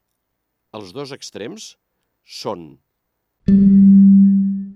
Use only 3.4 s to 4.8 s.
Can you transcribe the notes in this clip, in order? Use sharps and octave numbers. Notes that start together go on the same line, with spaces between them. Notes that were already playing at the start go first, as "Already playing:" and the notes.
G3